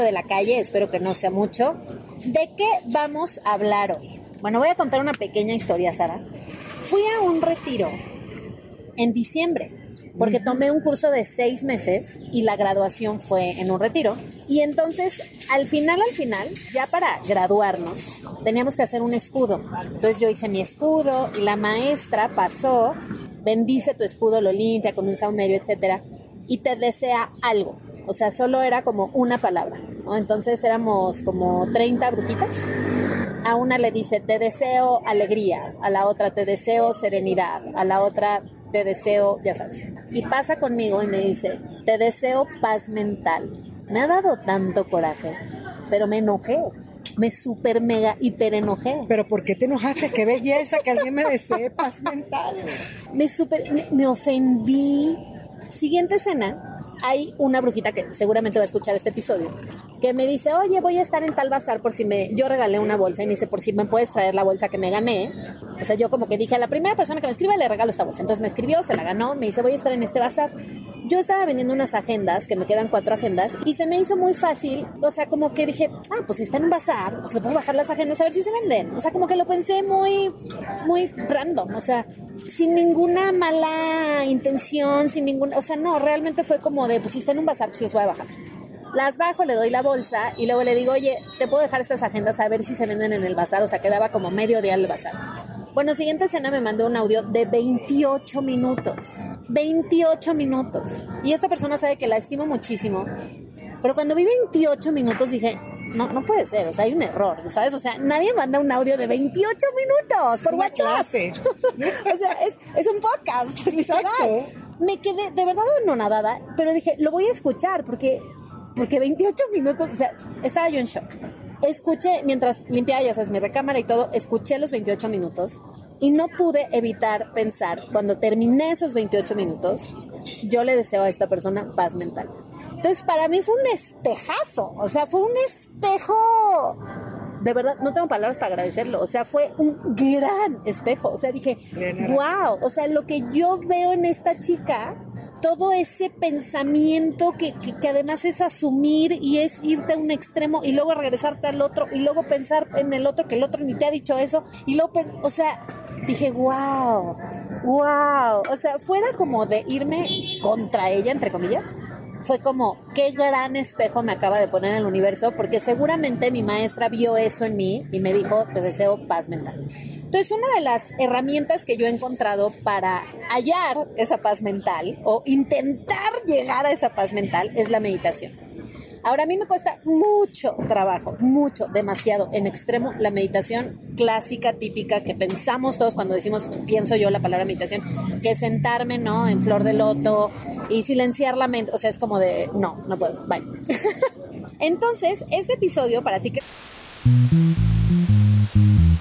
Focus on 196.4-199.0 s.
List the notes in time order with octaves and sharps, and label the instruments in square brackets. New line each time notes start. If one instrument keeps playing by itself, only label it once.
[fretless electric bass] B2
E3
A1
F3
G#2
G#2
E2